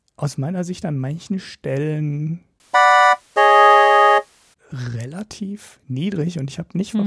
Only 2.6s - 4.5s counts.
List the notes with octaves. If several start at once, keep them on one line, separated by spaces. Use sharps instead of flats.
D5 F#5 B5
G#4 C#5 D#5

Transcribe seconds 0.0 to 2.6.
aus meiner Sicht an manchen Stellen